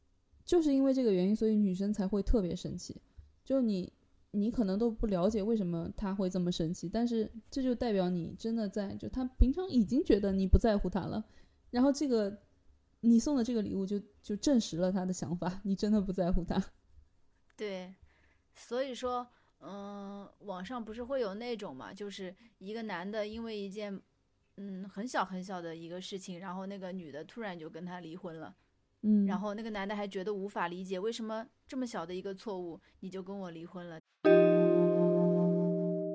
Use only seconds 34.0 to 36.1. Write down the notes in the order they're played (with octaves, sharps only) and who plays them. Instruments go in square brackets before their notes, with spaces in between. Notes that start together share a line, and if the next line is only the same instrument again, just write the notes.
[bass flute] F3 [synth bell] D#4 G4 D#5 [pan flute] F4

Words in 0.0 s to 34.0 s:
就是因为这个原因，所以女生才会特别生气。就你，你可能都不了解为什么他会这么生气，但是这就代表你真的在，就他平常已经觉得你不在乎他了，然后这个你送的这个礼物就就证实了他的想法，你真的不在乎他。对，所以说。嗯，网上不是会有那种嘛，就是一个男的因为一件，嗯，很小很小的一个事情，然后那个女的突然就跟他离婚了，嗯，然后那个男的还觉得无法理解，为什么这么小的一个错误你就跟我离婚了？